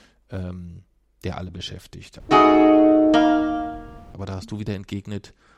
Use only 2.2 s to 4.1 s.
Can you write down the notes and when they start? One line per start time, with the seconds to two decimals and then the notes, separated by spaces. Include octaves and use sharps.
2.31 A3 D#4 F#4 G#4
3.14 A#3 F5